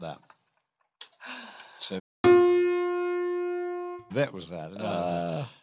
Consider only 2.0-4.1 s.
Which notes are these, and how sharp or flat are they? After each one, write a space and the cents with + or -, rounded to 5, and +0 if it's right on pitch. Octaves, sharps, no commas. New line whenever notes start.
F4 +25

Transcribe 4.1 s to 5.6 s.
that was that. Uh,